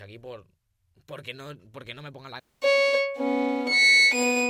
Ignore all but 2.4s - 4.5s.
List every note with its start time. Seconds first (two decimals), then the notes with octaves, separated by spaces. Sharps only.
2.63 C#5
3.18 B3 C#4
3.69 B6 C#7
4.15 B3 D#7